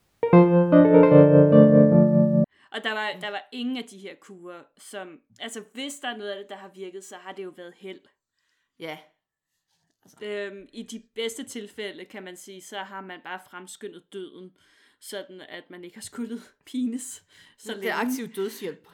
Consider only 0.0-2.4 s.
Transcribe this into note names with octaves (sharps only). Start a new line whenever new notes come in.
A#4
F3 C5
D4 D#5
A4
A#4
C5
D3 D5
A3 D5
F3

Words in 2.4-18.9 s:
Og der var, der var ingen af de her kurer, som... Altså, hvis der er noget af det, der har virket, så har det jo været held. ja, Øhm, I de bedste tilfælde, kan man sige, så har man bare fremskyndet døden, sådan at man ikke har skulle pines så det er aktiv dødshjælp.